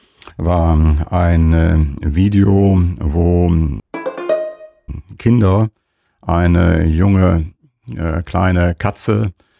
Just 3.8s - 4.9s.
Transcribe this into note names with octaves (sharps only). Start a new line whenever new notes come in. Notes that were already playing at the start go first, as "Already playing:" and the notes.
E4
C5
F4
D#5